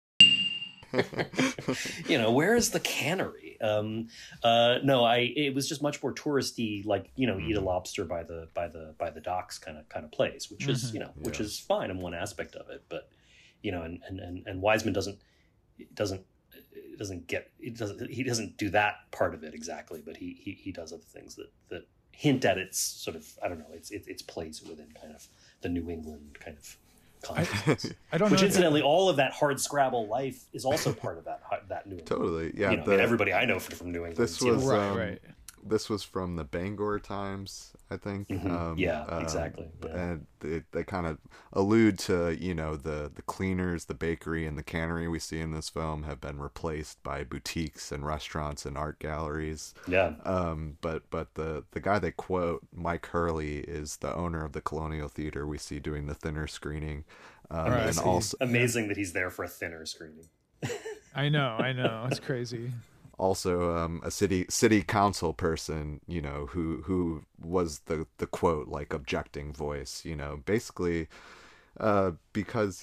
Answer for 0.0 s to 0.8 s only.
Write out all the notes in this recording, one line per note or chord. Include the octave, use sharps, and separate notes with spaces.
F7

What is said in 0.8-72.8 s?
You know where is the cannery? Um uh no i it was just much more touristy like you know eat a lobster by the by the by the docks kind of kind of place which is Mhm. you know which is fine in one aspect of it but you know and and and, and wiseman doesn't doesn't doesn't get it doesn't he doesn't do that part of it exactly but he he, he does other things that that hint at its sort of i don't know it's it, its place within kind of the new england kind of context I don't which know if- incidentally all of that hard scrabble life is also part of that that new england Totally, yeah. you know, I the- mean, everybody i know from, from new england This you know. was um, This was from the Bangor Times, I think. Mhm. Um, Yeah, um, exactly, yeah. And they, they kind of allude to you know the the cleaners, the bakery, and the cannery we see in this film have been replaced by boutiques and restaurants and art galleries. Yeah. Um. But but the the guy they quote, Mike Hurley, is the owner of the Colonial Theater we see doing the thinner screening. Um, and also amazing that he's there for a thinner screening I know, I know, it's crazy. Also um, a city city council person, you know, who who was the the quote like objecting voice, you know, basically uh, because